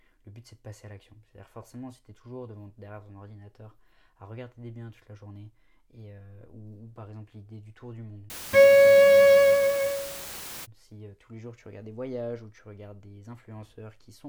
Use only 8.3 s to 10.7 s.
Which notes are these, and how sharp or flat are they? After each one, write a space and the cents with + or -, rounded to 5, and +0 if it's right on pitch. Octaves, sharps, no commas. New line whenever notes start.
C#5 +5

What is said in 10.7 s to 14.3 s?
Si tous les jours tu regardes des voyages ou tu regardes des influenceurs qui sont